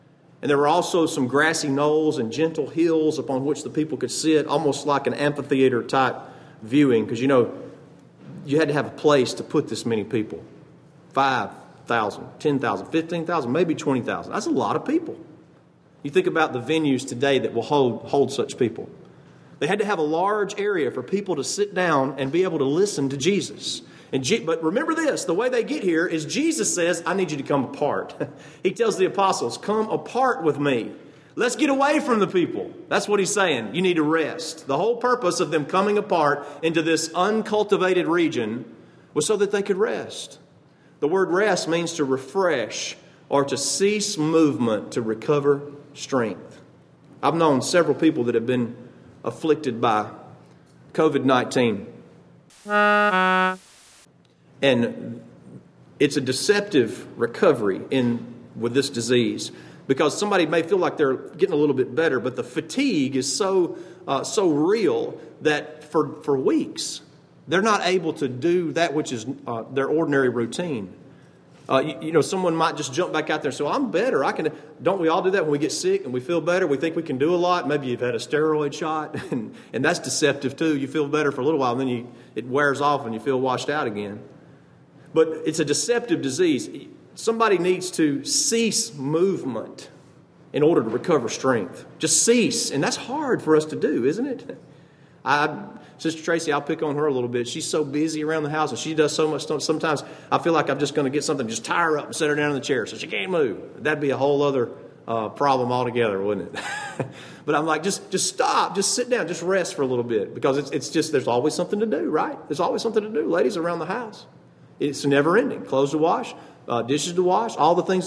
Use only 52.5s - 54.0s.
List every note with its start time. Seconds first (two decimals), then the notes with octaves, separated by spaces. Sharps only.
52.68 G#3
53.11 F#3